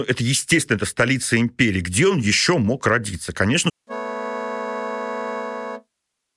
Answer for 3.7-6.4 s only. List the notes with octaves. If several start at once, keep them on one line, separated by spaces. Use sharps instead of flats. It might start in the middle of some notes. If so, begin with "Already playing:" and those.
A3 B3 C#5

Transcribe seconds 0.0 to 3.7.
это, естественно, это столица империи. Где он еще мог родиться? Конечно